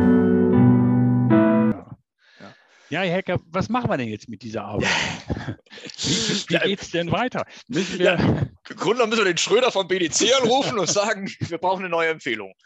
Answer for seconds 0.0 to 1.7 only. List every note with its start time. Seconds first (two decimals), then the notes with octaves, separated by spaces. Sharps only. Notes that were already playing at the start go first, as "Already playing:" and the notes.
Already playing: G2 F#3 B3 F#4 A4
0.53 B2 G3 B3
1.30 A3 E4 B4 E5